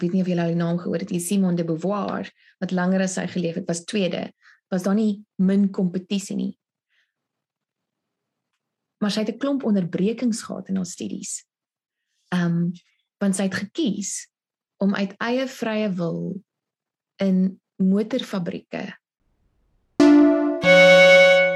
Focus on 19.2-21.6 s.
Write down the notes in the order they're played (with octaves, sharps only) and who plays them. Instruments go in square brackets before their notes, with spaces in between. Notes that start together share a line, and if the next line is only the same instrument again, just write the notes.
[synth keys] D4 F4 E5
[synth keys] F3 [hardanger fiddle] C#5 F#5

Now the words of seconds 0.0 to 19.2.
weet nie of jy al die naam gehoor het, Simone de Beauvoir wat langer as sy geleef het, was tweede. Was daar nie min kompetisie nie. Maar sy het 'n klomp onderbrekings gehad in haar studies. Um want sy het gekies om uit eie vrye wil in motorfabrieke